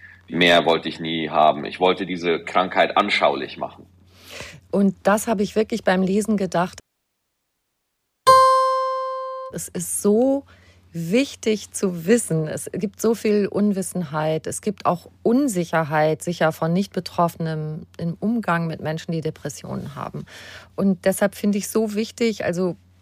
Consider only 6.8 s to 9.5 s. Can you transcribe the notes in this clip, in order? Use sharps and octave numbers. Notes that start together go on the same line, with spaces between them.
C5